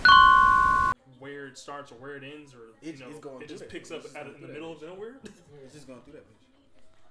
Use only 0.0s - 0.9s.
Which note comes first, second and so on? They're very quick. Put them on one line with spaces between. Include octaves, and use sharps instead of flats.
F#6 C#6 C6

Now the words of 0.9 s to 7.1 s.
where it starts or where it ends, or It's- you know, it's going it just picks It's up out going in the middle of nowhere. It's just going through that bitch.